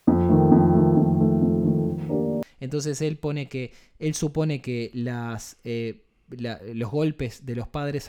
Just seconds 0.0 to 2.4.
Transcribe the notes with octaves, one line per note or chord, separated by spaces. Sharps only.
F2
D#3 A3
F2
D#3 A3
F2
D#3 A3
F2
D#3 A3
D#3
A#3 D4 G4 D5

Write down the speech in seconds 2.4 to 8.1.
Entonces él pone que, él supone que las, eh, la- los golpes de los padres